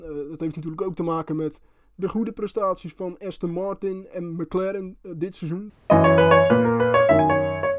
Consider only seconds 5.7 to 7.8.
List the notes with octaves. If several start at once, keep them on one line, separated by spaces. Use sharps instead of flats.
F#2 E3 D#5
C#5
B4
C#5
A#2 B4
A#4
B4
C#5
F#2 D#3 E5
G#5
C#5
C#5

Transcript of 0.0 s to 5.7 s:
Uh, dat heeft natuurlijk ook te maken met de goede prestaties van Aston Martin en McLaren dit seizoen.